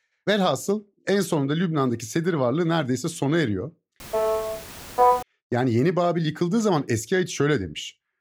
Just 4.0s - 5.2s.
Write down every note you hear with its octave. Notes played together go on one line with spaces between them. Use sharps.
A3
B3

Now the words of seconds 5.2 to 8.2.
Yani yeni Babil yıkıldığı zaman eski ait şöyle demiş.